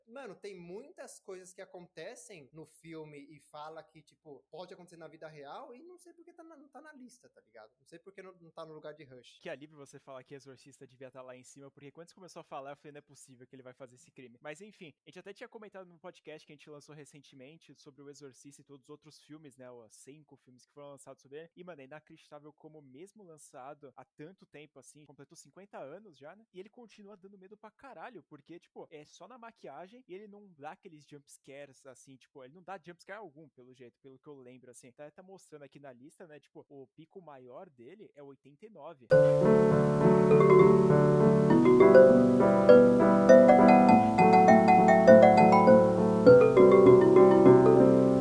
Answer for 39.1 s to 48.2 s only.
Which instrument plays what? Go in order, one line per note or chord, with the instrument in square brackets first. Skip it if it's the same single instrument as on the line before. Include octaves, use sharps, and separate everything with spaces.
[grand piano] D3 [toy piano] C5
[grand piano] F#3 A3
D3
F#3 A3
[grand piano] D3 [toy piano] A4
[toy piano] G4
F#4
[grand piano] F#3 A3 [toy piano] G4
[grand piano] D3
F#3 A3
[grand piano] B2 [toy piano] E4
[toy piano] F#4
[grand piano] G3 B3 E4 [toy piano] G4
[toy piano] C5
[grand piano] B2
G3 B3 E4
[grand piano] B2 [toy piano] B4 D5
[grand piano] G3 B3 E4
[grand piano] B2 [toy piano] C5 E5
[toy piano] D5 F#5
[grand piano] G3 B3 E4
[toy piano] F#5 A5
[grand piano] A2 [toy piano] F#5 A5
[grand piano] F#3 A3 [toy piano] F#5 A5
[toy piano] F#5 A5
[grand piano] A2 [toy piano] E5 G5
[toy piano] F#5 A5
[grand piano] F#3 A3
[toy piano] E5 G5
[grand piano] A2 [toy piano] C5 E5
[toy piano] D5 F#5
[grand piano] F#3 A3 [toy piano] F#5 A5
[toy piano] G5 B5
[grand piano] A2 [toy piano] C5
[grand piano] F#3 A3
[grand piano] C3 [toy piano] B4
[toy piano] A4
[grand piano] G3 C4 [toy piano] F#4
[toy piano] G4
[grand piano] C3 [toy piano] F#4
[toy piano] E4
[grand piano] G3 C4 [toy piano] F#4
[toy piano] E4
[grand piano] C3 [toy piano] F#4
[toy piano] A4
[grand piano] G3 C4